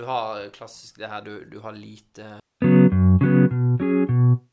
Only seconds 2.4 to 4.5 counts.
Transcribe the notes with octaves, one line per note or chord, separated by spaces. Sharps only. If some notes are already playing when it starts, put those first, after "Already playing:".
C#3 F#3 B3
F#2
C#3 F#3 B3
B2
F#3 C#4 G#4
B2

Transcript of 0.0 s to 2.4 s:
har klassisk det her, du, du har lite